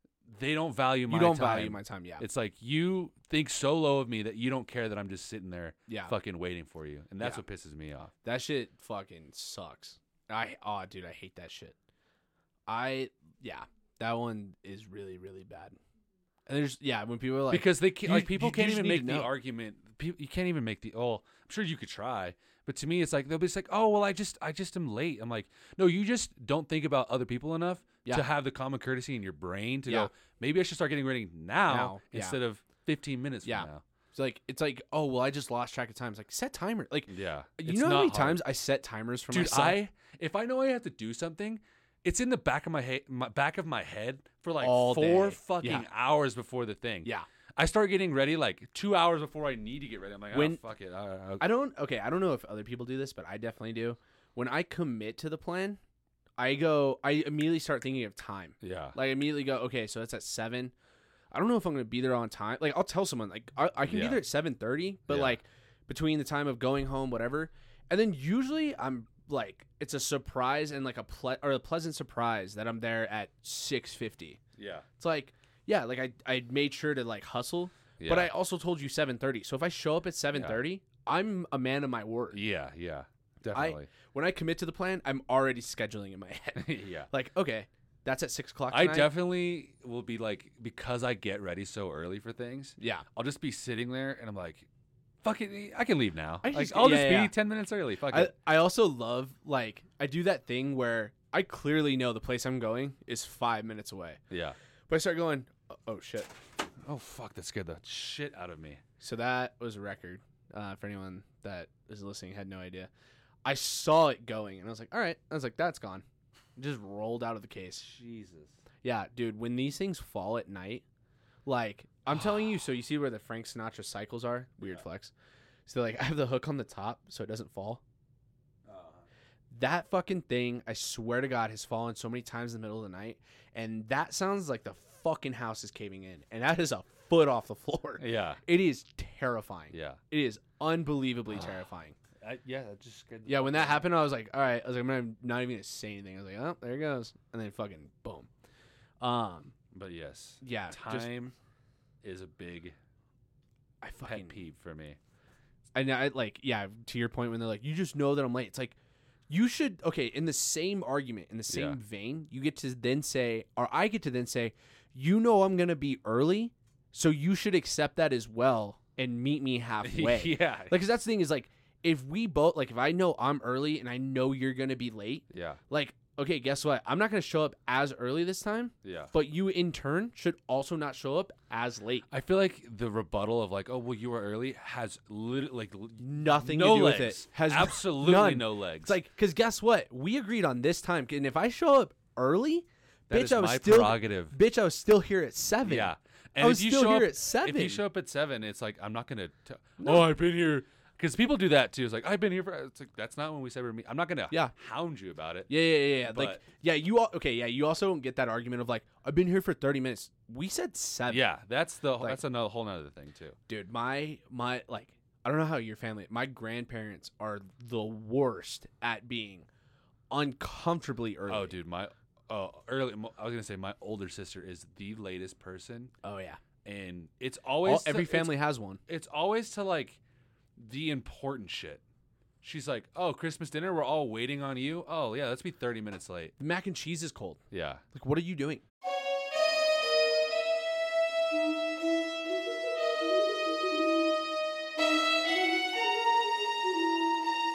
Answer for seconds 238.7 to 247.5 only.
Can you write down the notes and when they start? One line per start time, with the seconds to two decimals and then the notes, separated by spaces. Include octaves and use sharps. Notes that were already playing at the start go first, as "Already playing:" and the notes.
238.84 C#5 F#5
239.33 D#5 E5
239.83 A#4 D#5
240.32 E5
241.31 D#4
241.80 E4 E5
242.24 E4
242.29 F#4 E5
242.46 A#4
242.63 B4
242.78 A#4 D#5
243.00 E4
243.10 F#4
243.19 G#4
243.29 A#4
243.45 E4
243.62 F#4
243.71 D#4
243.77 E4
244.76 D#4 E5
245.26 E4 F#5
245.35 F#4
245.45 E4
245.75 A#4 A#5
245.84 G#4
245.94 A#4
246.24 G#4
246.63 F#4
246.74 E4
247.23 A#5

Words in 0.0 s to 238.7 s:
they don't value my time. you don't time. value my time. Yeah, it's like you think so low of me that you don't care that i'm just sitting there yeah. fucking waiting for you and that's Yeah. what pisses me off That shit fucking sucks. I oh dude, I hate that shit. I yeah, that one is really really bad. And there's yeah, when people are like because they can't, like people can't even make the argument people you can't even make the. Oh, I'm sure you could try, but to me, it's like they'll be just like, oh well, I just I just am late. I'm like, no, you just don't think about other people enough Yeah. to have the common courtesy in your brain to Yeah. go. Maybe I should start getting ready now, Now, yeah. instead of 15 minutes Yeah. from now. It's like it's like oh well I just lost track of time. It's like set timer. Like Yeah, you know how many hard. times I set timers for dude myself. i if i know i have to do something it's in the back of my head my back of my head for like All four day. fucking Yeah. hours before the thing Yeah. I start getting ready like two hours before i need to get ready i'm like ah, When- oh fuck it I, I, I don't okay, I don't know if other people do this, but I definitely do. When I commit to the plan, I go I immediately start thinking of time. yeah Like I immediately go, okay, so it's at seven. I don't know if I'm gonna be there on time. Like I'll tell someone like I, I can Yeah. be there at seven thirty, but Yeah. like between the time of going home, whatever, and then usually I'm like it's a surprise and like a ple- or a pleasant surprise that I'm there at six fifty. yeah It's like yeah, like I I made sure to like hustle, but I also told you seven thirty. So if I show up at seven thirty, I'm a man of my word. yeah yeah I definitely when I commit to the plan, I'm already scheduling in my head. yeah like okay, that's at six o'clock. i definitely will be like because i get ready so early for things yeah. i'll just be sitting there and i'm like fuck it i can leave now I like, just- i'll yeah, just yeah. be 10 minutes early fuck I, it I also love like I do that thing where I clearly know the place I'm going is five minutes away, yeah but I start going, "Oh, oh shit!" oh fuck that scared the shit out of me So that was a record uh, for anyone that is listening had no idea. I saw it going and I was like, "All right," I was like, "That's gone." Just rolled out of the case. jesus Yeah, dude. When these things fall at night, like I'm telling you, so you see where the Frank Sinatra cycles are? Weird flex. So like I have the hook on the top so it doesn't fall. That fucking thing, I swear to God, has fallen so many times in the middle of the night, and that sounds like the fucking house is caving in, and that is a foot off the floor. yeah It is terrifying. yeah It is unbelievably terrifying. I, yeah, that just scared. Yeah, when that happened, I was like, all right. I was like, I'm not, not even gonna say anything. I was like, oh, there it goes, and then fucking boom. Um, But yes, yeah, just- time is a big I pet fucking peeve for me. And I like, yeah, to your point when they're like, you just know that I'm late. It's like, you should, okay, in the same argument, in the same Yeah. vein, you get to then say, or I get to then say, you know, I'm going to be early. So you should accept that as well and meet me halfway. yeah, Like, cause that's the thing is like, if we both, like, if I know I'm early and I know you're going to be late, yeah, like, okay, guess what? I'm not going to show up as early this time, yeah. but you in turn should also not show up as late. I feel like the rebuttal of like, oh well, you were early has literally like Nothing no to do legs. with it. Has absolutely none. no legs. It's like, because guess what? We agreed on this time. And if I show up early, That bitch, I was still prerogative. Bitch, I was still here at seven. yeah. I was if you still show here up, at seven. If you show up at seven, it's like I'm not gonna. T- Oh, I've been here because people do that too. It's like I've been here for. It's like that's not when we said we're meeting. I'm not gonna Yeah. hound you about it. yeah, yeah, yeah, yeah. Like, yeah, you all okay? Yeah, you also don't get that argument of like, I've been here for thirty minutes. We said seven. Yeah, that's the that's another whole nother thing too. dude. My my like, I don't know how your family. My grandparents are the worst at being uncomfortably early. Oh, dude, my oh early. I was gonna say my older sister is the latest person, Oh yeah. and it's All, always to- every it's- family has one. It's, always to like the important shit. She's like, "Oh, Christmas dinner. We're all waiting on you. Oh yeah, let's be thirty minutes late. The mac and cheese is cold. Yeah, Like, what are you doing?